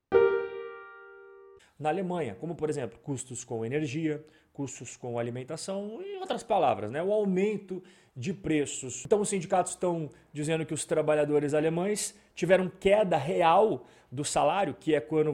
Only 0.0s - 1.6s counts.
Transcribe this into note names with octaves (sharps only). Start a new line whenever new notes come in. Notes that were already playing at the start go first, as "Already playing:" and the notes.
G4 A#4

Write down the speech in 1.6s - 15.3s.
na Alemanha, como por exemplo, custos com energia, custos com alimentação, em outras palavras, né? o aumento de preços. Então os sindicatos estão dizendo que os trabalhadores alemães tiveram queda real do salário, que é quando